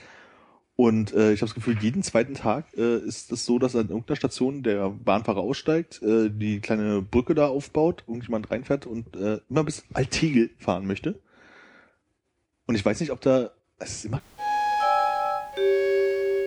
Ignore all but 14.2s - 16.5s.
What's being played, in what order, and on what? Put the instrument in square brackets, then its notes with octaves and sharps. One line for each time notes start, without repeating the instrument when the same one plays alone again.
[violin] G#5
[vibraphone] D5 G5 E6
[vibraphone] G4 [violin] C#5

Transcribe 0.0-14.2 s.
Und äh, ich habe das Gefühl, jeden zweiten Tag äh, ist es so, dass an irgendeiner Station der Bahnfahrer aussteigt, äh, die kleine Brücke da aufbaut, irgendjemand reinfährt und äh, immer bis Altegel fahren möchte. Und ich weiß nicht, ob da, es ist immer